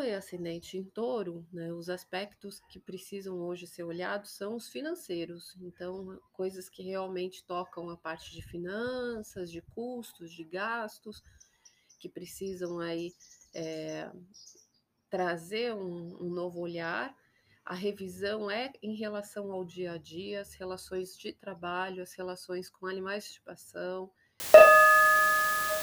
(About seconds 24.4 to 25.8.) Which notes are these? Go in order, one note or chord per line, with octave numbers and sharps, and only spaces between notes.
D#5